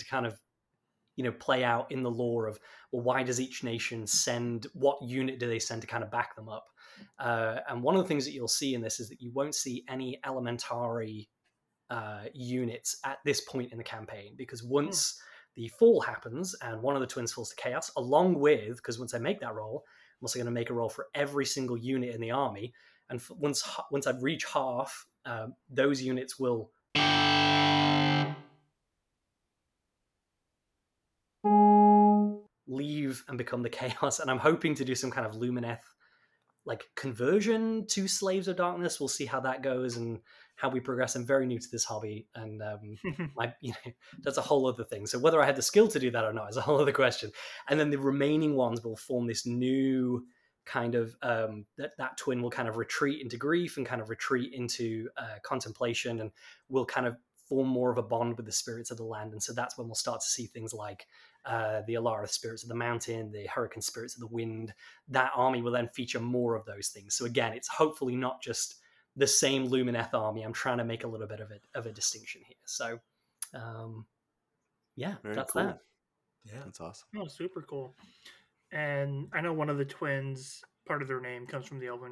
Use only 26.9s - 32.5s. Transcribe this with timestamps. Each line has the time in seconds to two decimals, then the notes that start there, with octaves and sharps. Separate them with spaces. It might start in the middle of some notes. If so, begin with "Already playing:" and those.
26.96 D3 G4
31.45 G#3 G#4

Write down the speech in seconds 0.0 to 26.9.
to kind of you know play out in the lore of well why does each nation send what unit do they send to kind of back them up? Uh, and one of the things that you'll see in this is that you won't see any elementary uh, units at this point in the campaign because once mm. the fall happens and one of the twins falls to chaos along with because once i make that roll i'm also going to make a roll for every single unit in the army. And once once i reach half uh, those units will